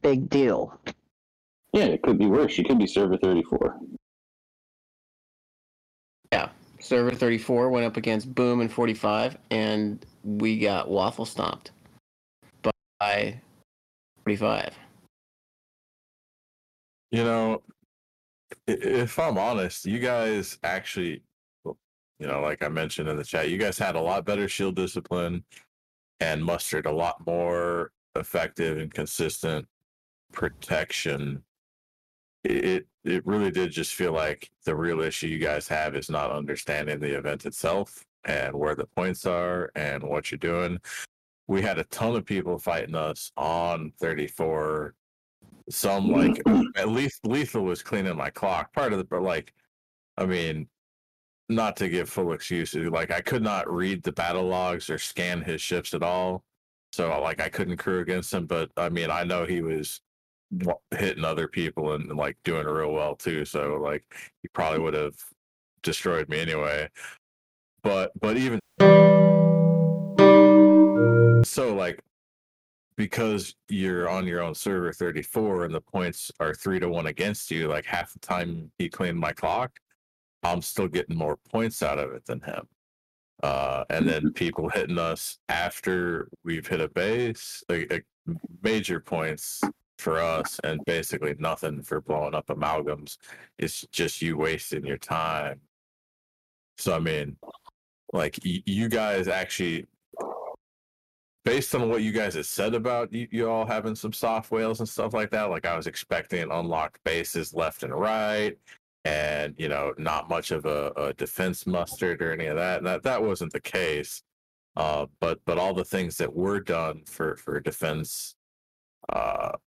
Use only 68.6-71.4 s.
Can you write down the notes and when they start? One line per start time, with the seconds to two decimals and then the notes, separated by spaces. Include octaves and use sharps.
68.80 E3 G3
70.18 G3 D#4
70.97 A#2 A#4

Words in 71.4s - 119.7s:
so like because you're on your own server 34 and the points are three to one against you, like half the time he cleaned my clock, I'm still getting more points out of it than him. Uh, and then people hitting us after we've hit a base, like, like major points for us, and basically nothing for blowing up amalgams. It's just you wasting your time. So I mean, like y- you guys actually based on what you guys have said about you, you all having some soft whales and stuff like that, like I was expecting unlocked bases left and right, and you know, not much of a, a defense mustard or any of that. And that that wasn't the case. Uh, but but all the things that were done for for defense, uh,